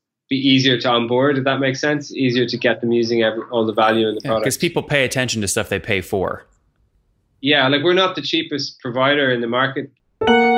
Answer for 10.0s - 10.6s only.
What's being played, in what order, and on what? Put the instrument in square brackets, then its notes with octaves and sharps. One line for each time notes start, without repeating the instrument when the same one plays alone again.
[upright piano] A4
[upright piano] A#3 A#4 [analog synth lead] F#5